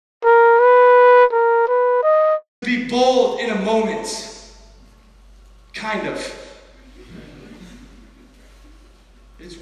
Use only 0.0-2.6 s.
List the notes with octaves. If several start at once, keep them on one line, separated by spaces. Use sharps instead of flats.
A#4
B4
A#4
B4
D#5